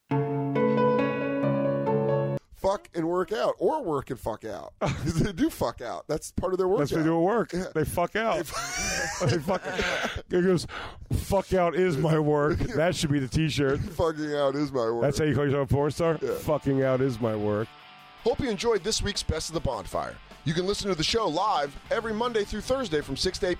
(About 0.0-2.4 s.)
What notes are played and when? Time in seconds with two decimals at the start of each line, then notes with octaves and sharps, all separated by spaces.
0.11 C#3 A4
0.55 A3 B4
0.77 B4
0.99 C#4 C#5
1.21 C#5
1.43 C#2 D5
1.65 C#5
1.86 C#2 A4
2.09 C#5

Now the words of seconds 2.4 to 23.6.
fuck and work out, or work and fuck out. 'Cause they do fuck out. That's part of their work. That's what they do at work. They fuck out. they fuck. It goes. Fuck out is my work. That should be the T-shirt. Fucking out is my work. That's how you call yourself a porn star. Fucking out is my work. Hope you enjoyed this week's Best of the Bonfire. You can listen to the show live every Monday through Thursday from 6 to 8